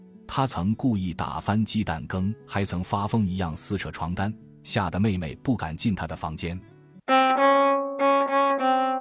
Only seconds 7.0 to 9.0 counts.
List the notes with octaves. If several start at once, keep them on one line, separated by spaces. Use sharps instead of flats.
C4
C#4
C#4
C#4
C4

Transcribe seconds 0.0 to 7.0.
他曾故意打翻鸡蛋羹，还曾发疯一样撕扯床单，吓得妹妹不敢进他的房间。